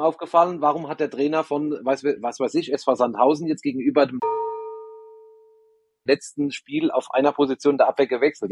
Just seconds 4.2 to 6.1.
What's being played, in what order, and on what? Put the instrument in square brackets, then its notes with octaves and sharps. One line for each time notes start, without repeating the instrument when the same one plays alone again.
[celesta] A4 A#5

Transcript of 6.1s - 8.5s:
letzten Spiel auf einer Position der Abwehr gewechselt?